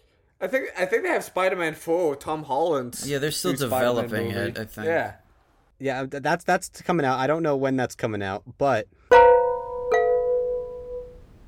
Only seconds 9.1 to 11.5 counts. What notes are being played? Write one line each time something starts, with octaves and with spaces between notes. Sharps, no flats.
B4 C5 F5 A#5
A4 F5